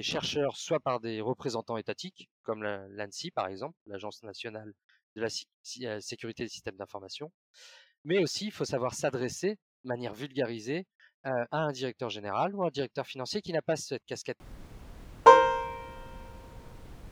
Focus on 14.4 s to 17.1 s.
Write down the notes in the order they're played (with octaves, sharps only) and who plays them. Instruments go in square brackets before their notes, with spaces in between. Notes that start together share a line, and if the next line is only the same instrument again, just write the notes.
[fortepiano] A#4 C5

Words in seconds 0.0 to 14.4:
chercheurs, soit par des représentants étatiques, comme l'ANSI par exemple, l'Agence nationale de la euh, sécurité des systèmes d'information. Mais aussi, il faut savoir s'adresser de manière vulgarisée euh, à un directeur général ou un directeur financier qui n'a pas cette casquette